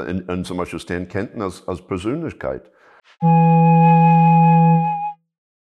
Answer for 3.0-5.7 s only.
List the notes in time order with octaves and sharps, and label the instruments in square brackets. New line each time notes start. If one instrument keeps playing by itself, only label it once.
[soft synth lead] E3 [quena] G#5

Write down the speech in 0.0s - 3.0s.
in, in zum Beispiel Stan Kenton als, als Persönlichkeit